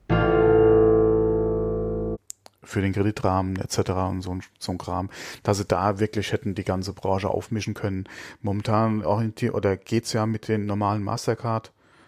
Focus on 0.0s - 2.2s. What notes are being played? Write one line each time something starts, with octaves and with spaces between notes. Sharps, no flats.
A1 F4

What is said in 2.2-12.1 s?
für den Kreditrahmen etc. und so, so ein Kram, dass sie da wirklich hätten die ganze Branche aufmischen können. Momentan orientiert oder geht's ja mit den normalen Mastercard